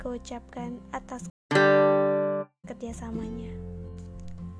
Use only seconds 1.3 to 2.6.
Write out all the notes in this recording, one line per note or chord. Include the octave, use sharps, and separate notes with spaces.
D3 G3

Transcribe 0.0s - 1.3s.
keucapkan atas